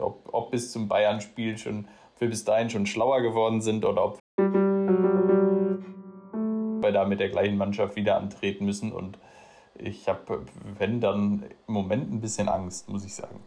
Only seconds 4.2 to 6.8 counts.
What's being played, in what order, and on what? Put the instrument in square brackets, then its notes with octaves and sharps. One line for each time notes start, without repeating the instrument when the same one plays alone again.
[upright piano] G3
G3
F#3
G3
F#3
G3
A3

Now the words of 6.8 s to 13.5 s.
wir da mit der gleichen Mannschaft wieder antreten müssen und ich habe, wenn dann im Moment ein bisschen Angst, muss ich sagen.